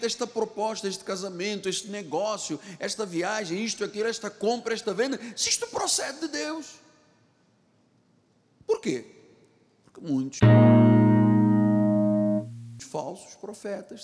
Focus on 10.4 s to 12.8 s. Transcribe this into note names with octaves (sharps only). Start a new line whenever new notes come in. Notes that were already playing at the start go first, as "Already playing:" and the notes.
A#2 G#3 D#4